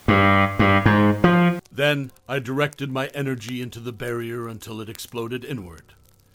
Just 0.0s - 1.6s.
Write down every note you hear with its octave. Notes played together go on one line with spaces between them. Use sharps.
G2
G2
G#2
F3